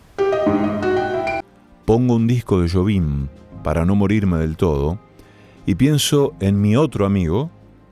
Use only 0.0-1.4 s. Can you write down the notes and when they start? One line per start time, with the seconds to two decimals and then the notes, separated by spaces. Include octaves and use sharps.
0.18 G4
0.32 D#5
0.46 G#2
0.64 D#5
0.82 F#4
0.97 G5
1.13 E4
1.27 D7